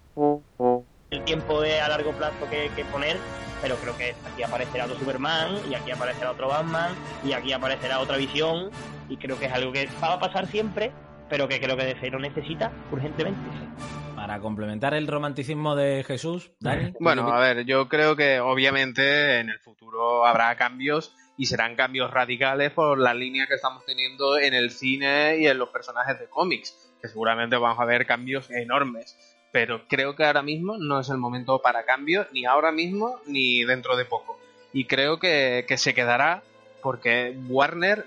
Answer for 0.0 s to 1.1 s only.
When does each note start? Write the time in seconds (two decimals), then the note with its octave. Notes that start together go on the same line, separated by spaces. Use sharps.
0.18 D3
0.60 B2